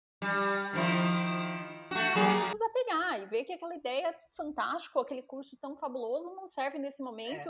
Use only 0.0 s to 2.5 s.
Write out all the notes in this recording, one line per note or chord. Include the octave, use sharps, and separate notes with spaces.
G3
D#3 F3 E4
A3 F#4
F#3 A#3 G#4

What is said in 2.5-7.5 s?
desapegar e ver que aquela ideia fantástica, aquele curso tão fabuloso não serve nesse momento.